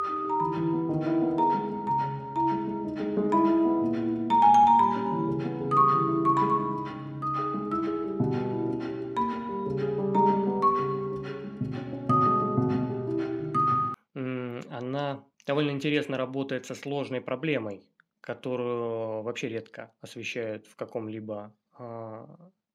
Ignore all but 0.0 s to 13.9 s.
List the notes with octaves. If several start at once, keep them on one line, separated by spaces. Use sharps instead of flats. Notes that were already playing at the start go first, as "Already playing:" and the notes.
Already playing: G4 D#6
D#4
G4
A#5
E3 B5
E3
B3
D#3
E4
B3
G#4 A#5
G#3
G#3
C#3 A#5
C#3
C#3
E4 A#5
G#3
G#3
D#4
G#3
G#3
E4 B5
E4
B3
A#2
E4
E4
G#3 A#5
G#5
A#2
G#5
A#2 A#5
G3 B5
C#4
E3
C#3
B3
C#3
D#6
G3 C#6
E3
E4
C#3 C#6
G#3 B5
C#6
D#4
D#4
C#3
C#3
D#4 D#6
G#4
G#3
E4 E6
G#4
G3
B2
B3
E4
C#4
G4
G4
A#3 B5
A#3
G3
C#3
G#4
G3
G#3 A#5
G#3
B3
G3 C#6
C#3
C#4
C#4
G#4
G#3
B2
C#4
C#4
B2 D#6
G#3
G#3
B2
B2
G4
E4
E4
D#3
B2 D#6
B2